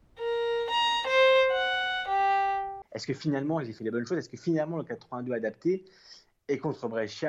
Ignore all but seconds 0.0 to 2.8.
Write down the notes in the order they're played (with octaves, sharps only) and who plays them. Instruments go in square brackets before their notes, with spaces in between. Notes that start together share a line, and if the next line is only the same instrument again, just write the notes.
[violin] A#4
A#5
C5
F#5
G4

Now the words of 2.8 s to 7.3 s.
est-ce que finalement j'ai fait les bonnes choses? Est-ce que finalement le 82 adapté et contre Brescia.